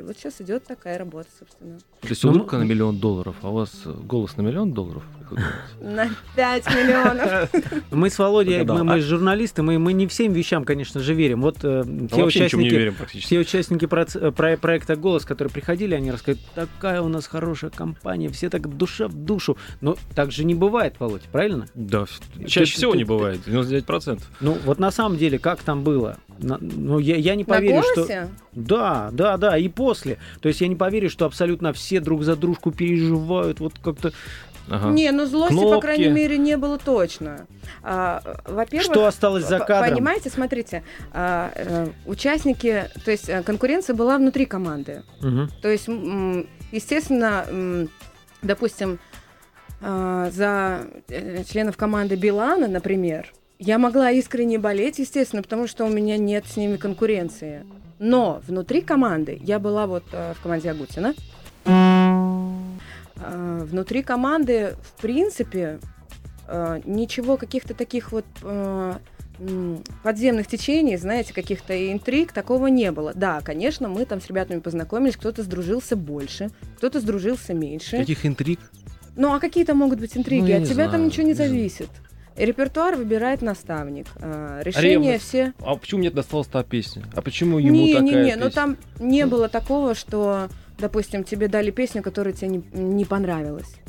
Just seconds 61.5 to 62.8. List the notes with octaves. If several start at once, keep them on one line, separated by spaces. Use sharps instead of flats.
F#3